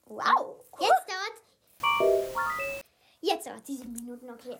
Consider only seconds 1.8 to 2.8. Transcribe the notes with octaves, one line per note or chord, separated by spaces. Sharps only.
A#5 C#6 D6 D7 F#7
F#4 G4 A#4 B4 D#5 E5
C5
A#5 C#6 F6 A6
D#6 B6
C#5 E7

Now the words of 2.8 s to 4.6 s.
Jetzt dauert sie sieben Minuten, okay.